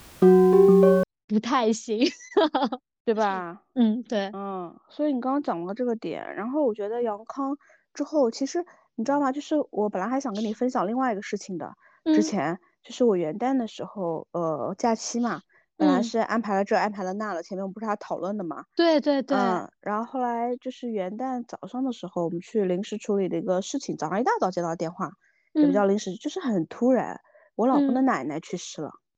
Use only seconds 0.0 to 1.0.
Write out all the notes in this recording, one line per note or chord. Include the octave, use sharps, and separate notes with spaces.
F#3 F#4
G4
F#3
C#5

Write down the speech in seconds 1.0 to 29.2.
不太行，对 吧？嗯，对。嗯，所以你刚刚讲了这个点，然后我觉得阳康之后，其实。你知道吗？就是我本来还想跟你分享另外一个事情的。之前就是我元旦的时候，呃，假期嘛，本来是安排了这安排了那了。前面我们不是还讨论的嘛？对对对。嗯。然后后来就是元旦早上的时候，我们去临时处理的一个事情。早上一大早接到电话，也不叫临时，就是很突然。我老公的奶奶去世了。